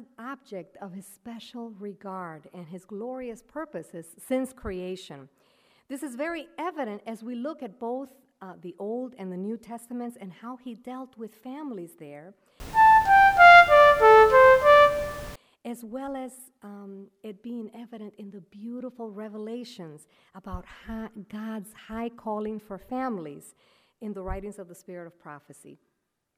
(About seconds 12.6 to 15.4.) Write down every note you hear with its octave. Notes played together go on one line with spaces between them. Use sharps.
A5
G5
F5
D5
A4
C5
D5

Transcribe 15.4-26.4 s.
as well as um, it being evident in the beautiful revelations about high, God's high calling for families in the writings of the Spirit of Prophecy.